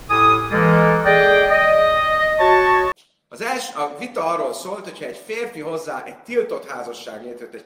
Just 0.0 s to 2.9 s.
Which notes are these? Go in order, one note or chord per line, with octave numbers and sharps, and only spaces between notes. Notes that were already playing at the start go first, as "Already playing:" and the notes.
A2 G4 A4 G#5 D#6
E3 G#3 A#3 A4
G#4 D5 D#5 G5
D#5
F#4 C#5 A5 C#6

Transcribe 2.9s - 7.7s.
Az első, a vita arról szólt, hogyha egy férfi hozzá egy tiltott házasság létrejött egy